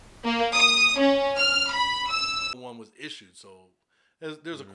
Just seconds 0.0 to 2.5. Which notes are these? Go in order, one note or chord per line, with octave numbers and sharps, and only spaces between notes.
A#3
D#6
C#4
F6
B5
E6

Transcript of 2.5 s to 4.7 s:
one was issued. So there's, there's Mm-hmm. a